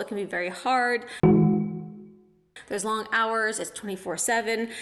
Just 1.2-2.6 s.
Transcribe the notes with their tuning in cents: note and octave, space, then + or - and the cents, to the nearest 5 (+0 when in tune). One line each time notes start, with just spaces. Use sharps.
E3 -25 G#3 +5 F#4 -25